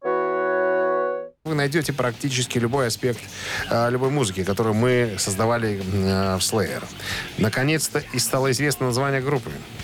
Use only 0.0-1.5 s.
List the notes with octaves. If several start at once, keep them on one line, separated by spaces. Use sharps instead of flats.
E3 B3 F#4 B4 C#5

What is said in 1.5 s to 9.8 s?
вы найдете практически любой аспект а, любой музыки, которую мы создавали а, в Slayer. Наконец-то и стало известно название группы.